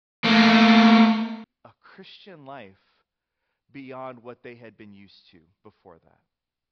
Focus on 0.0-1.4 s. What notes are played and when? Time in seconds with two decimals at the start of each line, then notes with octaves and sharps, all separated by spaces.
0.24 A3 A#3